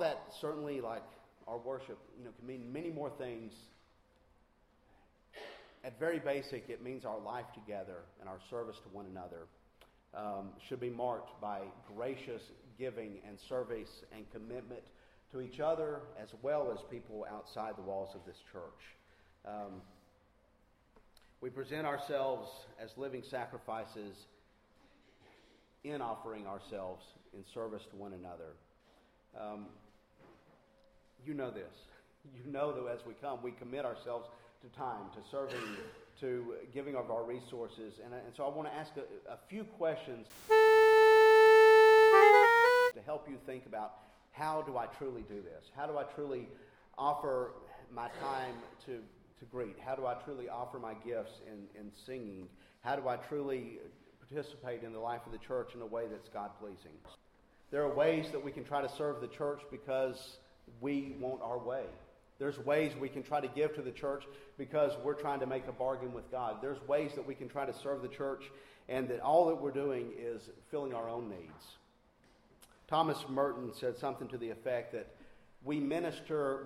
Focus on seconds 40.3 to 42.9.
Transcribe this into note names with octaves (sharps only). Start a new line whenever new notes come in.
A4
G4
G#4
B4
A#4
B4